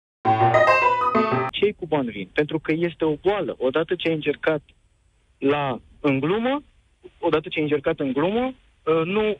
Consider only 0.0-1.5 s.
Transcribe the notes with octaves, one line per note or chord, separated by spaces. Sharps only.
A2
A#2
D#5
C5
B4
D#6
A3
C3